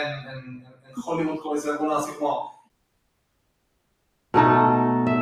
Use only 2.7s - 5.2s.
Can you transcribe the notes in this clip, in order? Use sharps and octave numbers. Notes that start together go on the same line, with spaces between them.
B2 A3 D#4 A4
E5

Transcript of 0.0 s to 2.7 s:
en, en, Hollywood, como dicen algunos, así como,